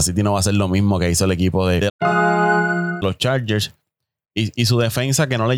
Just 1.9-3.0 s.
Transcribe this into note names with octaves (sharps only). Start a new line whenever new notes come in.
F3 G#3 F5 D#6 F#6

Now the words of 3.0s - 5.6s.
los Chargers. y, su defensa que no le